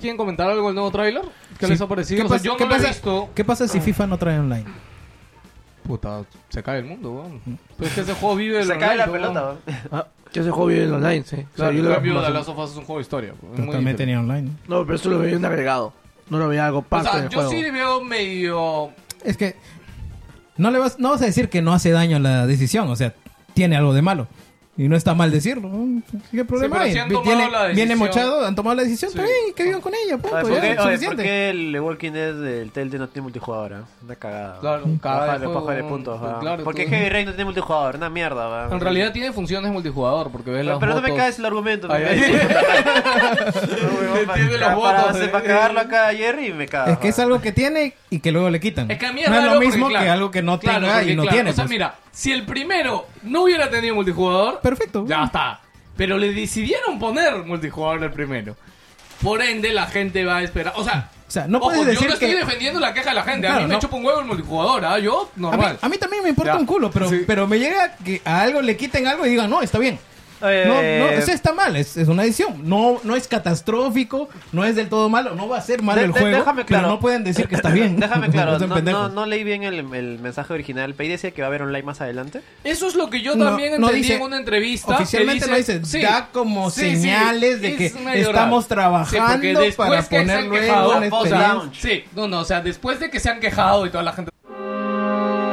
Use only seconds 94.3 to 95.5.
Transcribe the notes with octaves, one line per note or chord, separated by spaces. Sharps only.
G#3 C4 G4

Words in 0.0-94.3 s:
¿Quieren comentar algo del nuevo tráiler? ¿Qué Sí. les ha parecido? ¿Qué O sea, pasa- yo qué no lo he pasa- visto. ¿Qué pasa si FIFA no trae online? Puta, se cae el mundo, weón. Pues es que ese juego vive el Se cae la online, weón. pelota. weón. Ah, ese juego vive en online, sí. O sea, Claro, yo en lo- cambio, The Last of Us es un juego de historia. es Pero muy también diferente. tenía online. No, pero eso lo veía un agregado. No lo veía algo O parte sea, del yo juego. sí le veo medio... Es que no le vas, no vas a decir que no hace daño a la decisión, o sea, tiene algo de malo. Y no está mal decirlo. ¿no? ¿Qué problema pero hay? sí han Vi- tomado Viene, la viene decisión. mochado, han tomado la decisión, Sí. bien, que vivan con ella, punto, Oye, ¿por ya, qué, oye, ¿por suficiente. qué el Walking Dead del Telltale no tiene multijugador? ah? Una cagada. Claro, Cada cada le juego- bajarle puntos. ah. claro, Porque todo- Heavy Rain no tiene multijugador, una mierda. va. En realidad tiene funciones multijugador, porque ves Pero, las pero no me caes el argumento. Ay, me ay. Entiende los votos, eh. para cagarlo acá a Jerry y me caga. Es que es algo que tiene y que luego le quitan. Es que a mí no es lo mismo que algo que no tenga y no tiene. O sea, pues. mira, si el primero no hubiera tenido multijugador, Perfecto. ya está. Pero le decidieron poner multijugador el primero. Por ende, la gente va a esperar. O sea, O sea, no ojo, puedes yo decir no estoy que... defendiendo la queja de la gente. a mí me no. chupa un huevo el multijugador, ¿ah? Yo, A mí, normal. a mí también me importa Ya. un culo, pero, Sí. pero me llega que a algo le quiten algo y digan, no, está bien. Eh, No, no, o sea, está mal, es, es una edición. No, no es catastrófico, no es del todo malo, no va a ser malo De- el de- juego, déjame pero claro. no pueden decir que está bien. Déjame claro, No no, no, no leí bien el, el mensaje original. ¿Pero decía que va a haber online más adelante? Eso es lo que yo No, también no entendí dice- en una entrevista. Oficialmente que no dice, da como señales de que es estamos raro. trabajando para que se han poner luego quejado- una post experiencia. launch. Sí, no, no, o sea, después de que se han quejado y toda la gente